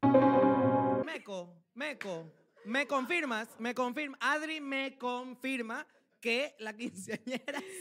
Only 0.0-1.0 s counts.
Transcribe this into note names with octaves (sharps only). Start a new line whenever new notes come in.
B2 C#4
C4
C#4
G3 B3
C#4
B2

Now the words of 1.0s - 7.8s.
Meco, Meco. Me confirmas, me confirma, Adri me confirma que la quinceañera